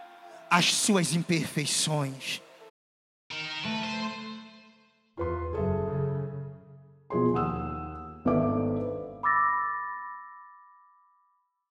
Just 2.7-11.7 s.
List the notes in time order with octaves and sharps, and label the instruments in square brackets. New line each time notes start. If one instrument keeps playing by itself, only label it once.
[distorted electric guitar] D#4 A#4
[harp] A3 [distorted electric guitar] B4
[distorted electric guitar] C5
[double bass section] E2 [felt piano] F4 B4 C6
[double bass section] F#1 F#2 [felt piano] G#4 A4 E5
[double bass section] C#3
[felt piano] B2 F3 G#4 C6
D#2 F#5 D#6 E6
G#1 B3 D4 A4 E5 D6
[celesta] B5 D6 E6 A6 A#6